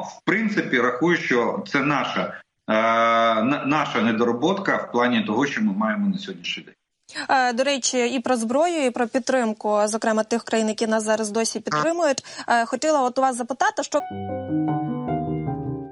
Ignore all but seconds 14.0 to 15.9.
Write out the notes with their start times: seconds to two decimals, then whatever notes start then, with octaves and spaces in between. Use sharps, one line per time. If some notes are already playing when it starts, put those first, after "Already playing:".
Already playing: F#5
14.11 G2
14.29 C4
14.48 D#3
14.68 D3 F#5
14.88 B3
15.07 D#2 F5
15.27 D#2
15.46 C#3 G5
15.66 C#3